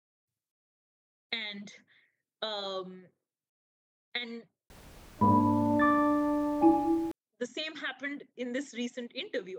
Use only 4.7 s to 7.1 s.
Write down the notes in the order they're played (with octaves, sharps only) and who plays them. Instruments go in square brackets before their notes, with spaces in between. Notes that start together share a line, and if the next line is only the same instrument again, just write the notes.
[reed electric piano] G#2 A#3 [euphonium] D4 [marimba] B5
[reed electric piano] D6 A6
[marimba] E4 G#5